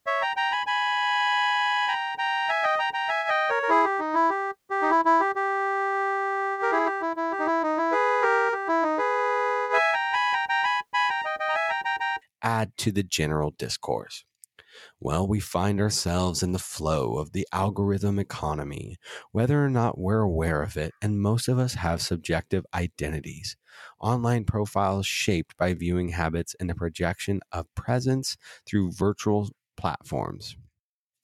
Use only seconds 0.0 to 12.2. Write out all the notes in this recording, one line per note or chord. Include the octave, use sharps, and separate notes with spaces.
C#5 E5
G5 A#5
G5 A#5
G#5 B5
G#5 B5
G5 A#5
G5 A#5
E5 G#5
D#5 G5
G5 A#5
G5 A#5
E5 G#5
D#5 G5
A#4 C#5
A#4
E4 G#4
G4
D#4
E4
G4
G4
D#4
E4
E4
G4
G4
A#4
E4 G#4
G4
E4
E4
G4
D#4
E4
D#4
E4
G#4 B4
G4 A#4
G4
E4
D#4
G#4 B4
E5 G#5
G5 A#5
G#5 B5
G5 A#5
G5 A#5
G#5 B5
G#5 B5
G5 A#5
D#5 G5
D#5 G5
A#5
E5 G#5
G5 A#5
G5 A#5
G5 A#5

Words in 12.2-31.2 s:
add to the general discourse? Well, we find ourselves in the flow of the algorithm economy, whether or not we're aware of it, and most of us have subjective identities. Online profiles shaped by viewing habits and the projection of presence through virtual platforms.